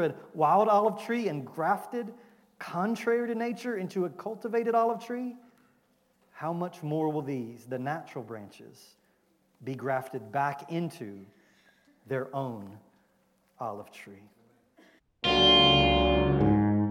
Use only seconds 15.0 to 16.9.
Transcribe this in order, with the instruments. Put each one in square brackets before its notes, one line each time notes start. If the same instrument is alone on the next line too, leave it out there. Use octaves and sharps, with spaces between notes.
[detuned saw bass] C#2 [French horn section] A#2 D3 F#3 [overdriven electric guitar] F4
[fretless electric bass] G#2